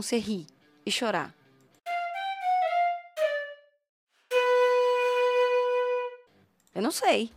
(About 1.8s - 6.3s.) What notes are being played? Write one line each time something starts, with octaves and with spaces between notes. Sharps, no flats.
F5
G5
F#5
E5
F5
D#5
D5
B4